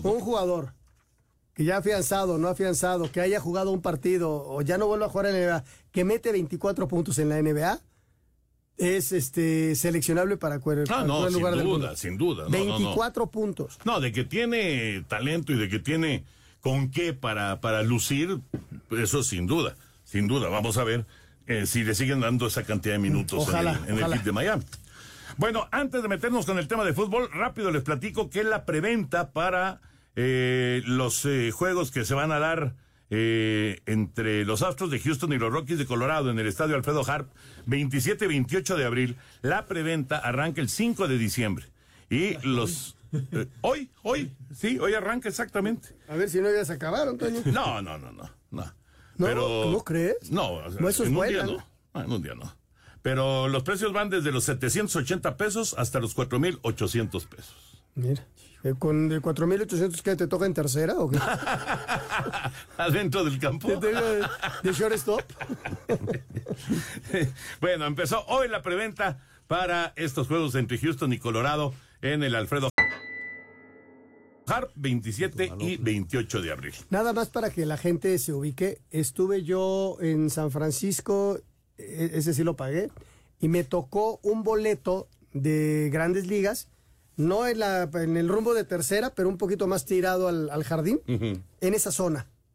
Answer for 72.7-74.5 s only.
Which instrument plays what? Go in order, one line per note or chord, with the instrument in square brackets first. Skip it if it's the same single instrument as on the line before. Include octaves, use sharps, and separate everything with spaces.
[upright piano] B6